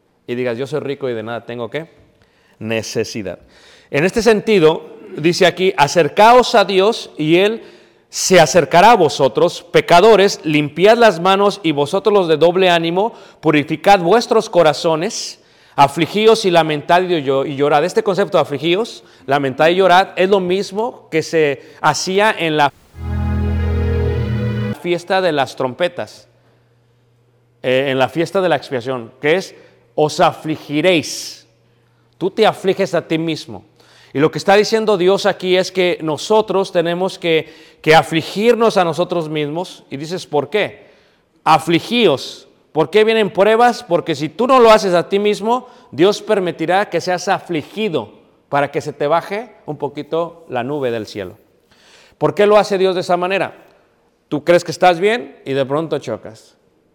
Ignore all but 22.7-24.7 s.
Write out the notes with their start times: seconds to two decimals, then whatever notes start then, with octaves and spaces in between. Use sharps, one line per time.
22.91 E2 B2 G#3 G#4
23.45 A#4
23.97 A#2 G#3 B4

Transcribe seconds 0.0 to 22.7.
y digas, yo soy rico y de nada tengo que necesidad. En este sentido, dice aquí, acercaos a Dios y Él se acercará a vosotros, pecadores, limpiad las manos y vosotros los de doble ánimo, purificad vuestros corazones Afligíos y lamentad y llorad. Este concepto de afligíos, lamentad y llorad es lo mismo que se hacía en la